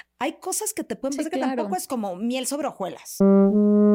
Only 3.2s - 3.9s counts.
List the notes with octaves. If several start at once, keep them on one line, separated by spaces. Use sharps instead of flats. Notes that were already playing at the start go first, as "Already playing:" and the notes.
Already playing: G3
G#3